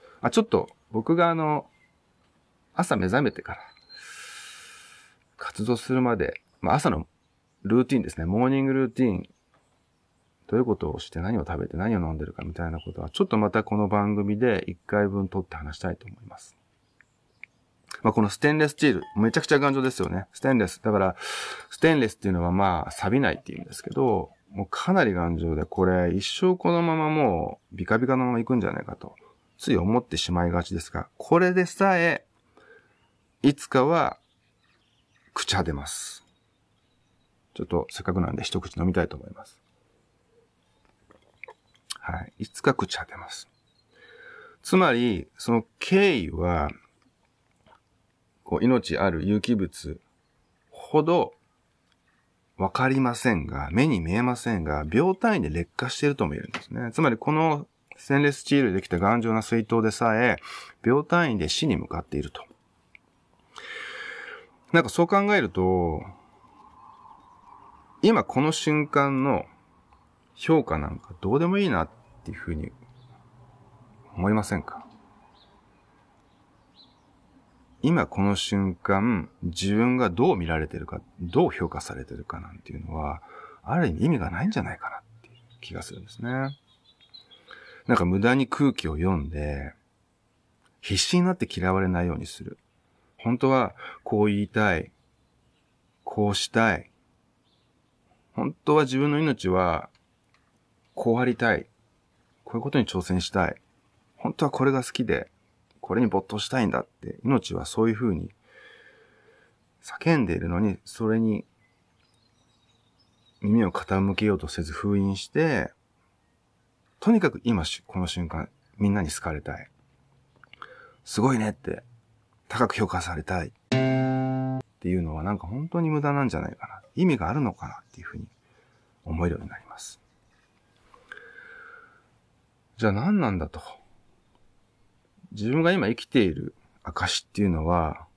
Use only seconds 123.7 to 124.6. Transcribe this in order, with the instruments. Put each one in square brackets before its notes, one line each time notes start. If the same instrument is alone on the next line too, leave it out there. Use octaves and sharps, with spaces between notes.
[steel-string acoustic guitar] C3